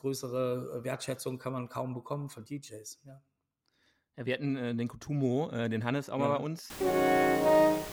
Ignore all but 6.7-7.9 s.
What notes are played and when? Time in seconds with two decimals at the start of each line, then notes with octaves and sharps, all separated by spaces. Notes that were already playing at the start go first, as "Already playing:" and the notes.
6.80 G#2 D#3 F#3 C#4 F#4
7.43 D#4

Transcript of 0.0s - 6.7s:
größere Wertschätzung kann man kaum bekommen von DJs. Ja. Ja, wir hatten äh, den Kutumo, äh, den Hannes auch ja. mal bei uns